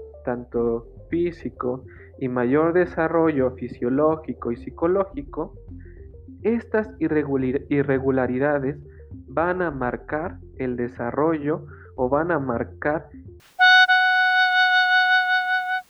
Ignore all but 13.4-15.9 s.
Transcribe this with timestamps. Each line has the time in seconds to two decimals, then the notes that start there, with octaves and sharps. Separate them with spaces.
13.59 F#5
13.88 F#5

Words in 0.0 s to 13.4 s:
tanto físico y mayor desarrollo fisiológico y psicológico, estas irregularidades van a marcar el desarrollo o van a marcar